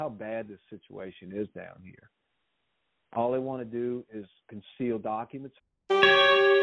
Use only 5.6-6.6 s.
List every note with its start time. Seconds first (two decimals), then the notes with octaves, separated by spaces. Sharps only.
5.90 G4
6.03 C#5